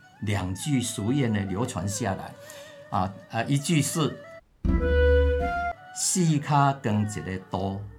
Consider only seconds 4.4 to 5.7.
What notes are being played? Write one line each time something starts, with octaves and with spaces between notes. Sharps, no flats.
D2 C#4 E4
B4
C#4 F5